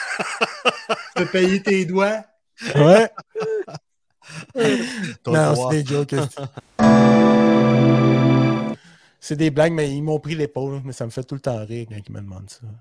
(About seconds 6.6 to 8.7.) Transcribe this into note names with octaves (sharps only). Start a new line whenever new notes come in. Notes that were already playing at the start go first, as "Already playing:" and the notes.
D2 C3 E3 E4 D6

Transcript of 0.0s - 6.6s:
peux payer tes doigts? Ouais. Non, c'est des jokes.